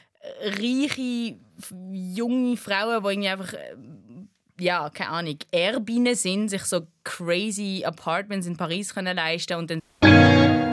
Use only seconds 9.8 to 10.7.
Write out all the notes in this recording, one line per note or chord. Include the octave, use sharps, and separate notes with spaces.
G2 B2 D#3 C#4 D#4 F5 G#6 D#7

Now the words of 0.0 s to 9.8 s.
äh, reiche, junge Frauen, die irgendwie einfach, äh, ja, keine Ahnung, Erbinnen sind, sich so crazy Apartments in Paris können leisten und dann